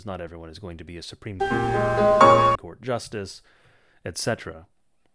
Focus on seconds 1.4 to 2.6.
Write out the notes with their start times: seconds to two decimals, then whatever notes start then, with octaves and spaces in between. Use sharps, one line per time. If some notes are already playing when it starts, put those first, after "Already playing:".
Already playing: G4 G5
1.51 A#2
1.74 G#3
1.97 G#3
2.21 A#2 C#5 C#6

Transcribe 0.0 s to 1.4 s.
Not everyone is going to be a Supreme